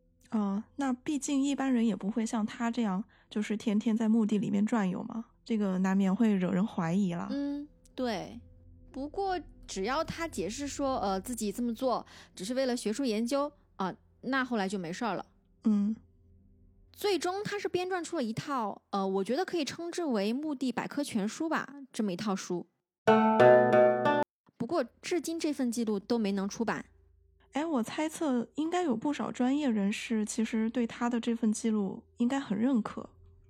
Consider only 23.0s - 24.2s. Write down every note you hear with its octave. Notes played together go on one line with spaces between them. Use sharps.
A3 F#5
B2
B2
D4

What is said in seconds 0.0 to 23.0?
啊、那毕竟一般人也不会像他这样，就是天天在墓地里面转悠嘛，这个难免会惹人怀疑了。嗯，对。不过只要他解释说，呃，自己这么做只是为了学术研究啊、那后来就没事儿了。嗯最终，他是编撰出了一套，呃，我觉得可以称之为《墓地百科全书》吧，这么一套书。